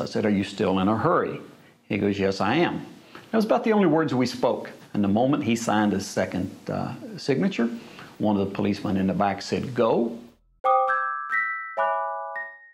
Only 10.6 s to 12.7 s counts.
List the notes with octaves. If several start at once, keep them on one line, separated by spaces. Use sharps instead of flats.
C5 G5 D6 D#6
D6 E6 G6 G#6
E6 G6 A#6 B6
C#5 E5 G#5 B5 D6 F#6
A#6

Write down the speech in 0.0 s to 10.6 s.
I said, Are you still in a hurry? He goes, Yes, I am. That was about the only words we spoke. And the moment he signed his second uh, signature, one of the policemen in the back said, Go.